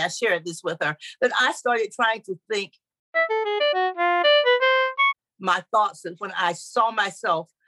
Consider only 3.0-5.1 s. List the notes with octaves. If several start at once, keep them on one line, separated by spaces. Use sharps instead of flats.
E5
A4
G#4
D5
F#4
F4
D5
B4
C5
C#6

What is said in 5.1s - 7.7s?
my thoughts, that when I saw myself